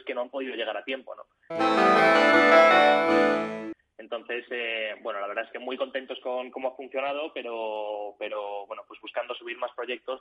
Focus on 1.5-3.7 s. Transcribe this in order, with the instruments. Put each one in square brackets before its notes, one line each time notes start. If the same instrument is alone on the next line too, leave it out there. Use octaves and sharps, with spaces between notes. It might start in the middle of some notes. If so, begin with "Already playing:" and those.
Already playing: [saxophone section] E3
A2 A3 C4
G3 B3
E3 A3 C4
B3 D4
E4
A2 B3 D4
C4 E4
E3 D4 F#4
A2 B3 D4